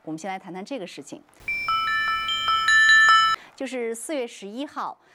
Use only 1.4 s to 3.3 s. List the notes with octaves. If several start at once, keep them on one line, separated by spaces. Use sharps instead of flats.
D7
E6
A6
E6
G7
E6
A6
A6
E6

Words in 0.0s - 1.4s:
我们先来谈谈这个事情，